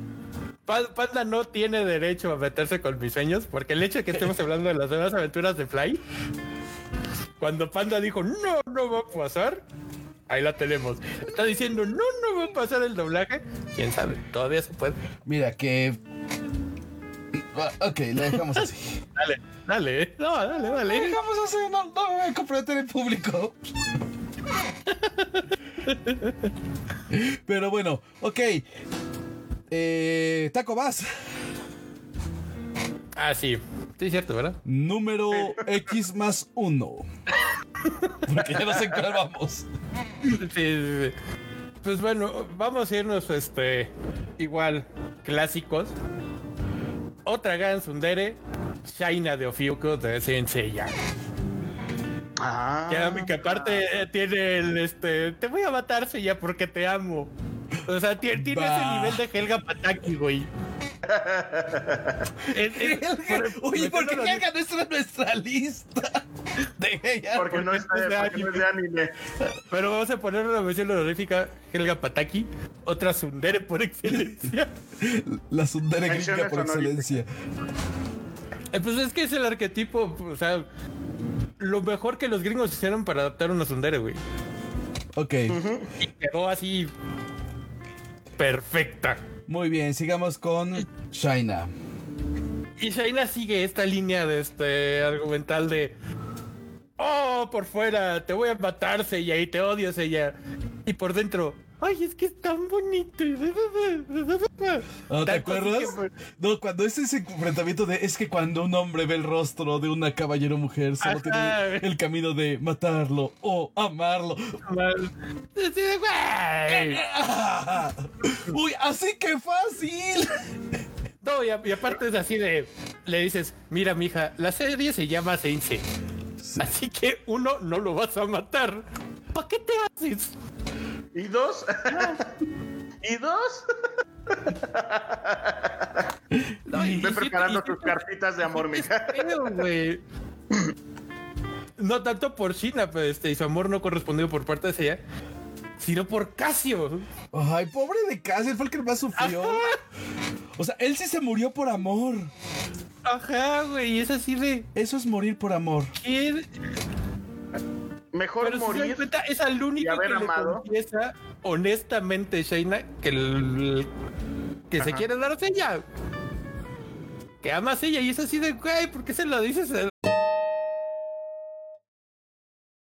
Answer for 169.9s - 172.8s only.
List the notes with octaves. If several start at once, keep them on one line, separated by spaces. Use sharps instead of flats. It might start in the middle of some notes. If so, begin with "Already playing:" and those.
D#5 A5